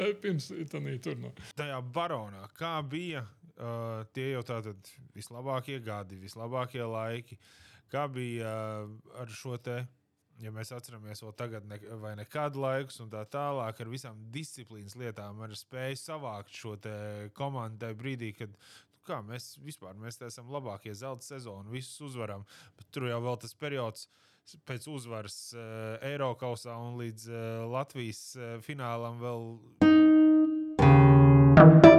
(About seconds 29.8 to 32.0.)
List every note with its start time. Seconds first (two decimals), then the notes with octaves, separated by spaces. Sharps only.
29.81 D#4
30.79 D#2 C#3
31.57 D#3 E3
31.84 E4 D5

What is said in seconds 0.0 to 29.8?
pirms tanī, tur. Nu. Tajā baronā, kā bija uh, tie jau tātad vislabākie gadi, vislabākie laiki, kā bija uh, ar šo te. Ja mēs atceramies vēl tagad, ne, vai nekad laikus, un tā tālāk, ar visām disciplīnas lietām, ar spēju savākt šo komandu tajā brīdī, kad nu, kā, mēs vispār mēs esam labākie zelta sezonu, visus uzvaram. Bet tur jau vēl tas periods pēc uzvaras uh, Eiropausā un līdz uh, Latvijas uh, finālam vēl